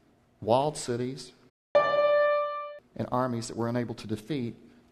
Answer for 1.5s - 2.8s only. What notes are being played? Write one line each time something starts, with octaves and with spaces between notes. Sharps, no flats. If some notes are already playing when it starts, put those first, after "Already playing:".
D5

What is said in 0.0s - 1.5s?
walled cities,